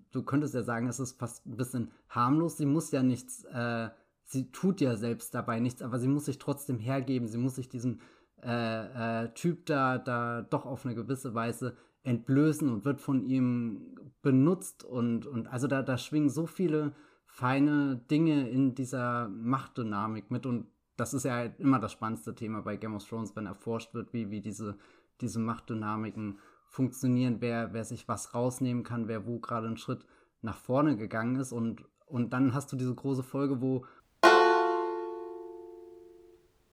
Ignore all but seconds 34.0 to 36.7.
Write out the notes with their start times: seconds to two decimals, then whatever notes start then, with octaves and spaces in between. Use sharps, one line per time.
34.23 F4 F#4 A4